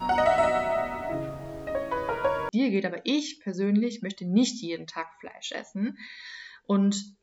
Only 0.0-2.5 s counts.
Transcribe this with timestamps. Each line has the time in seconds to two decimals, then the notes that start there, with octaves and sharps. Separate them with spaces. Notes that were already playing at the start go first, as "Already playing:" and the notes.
Already playing: B2 F#3 A#5
0.09 F#5
0.18 D#5
0.26 E5
0.38 E5
0.43 D#5
1.09 C#3 E3
1.67 D#5
1.75 C#5
1.91 B4
2.09 A#4
2.25 C#5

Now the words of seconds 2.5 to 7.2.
dir geht, aber ich persönlich möchte nicht jeden Tag Fleisch essen. Und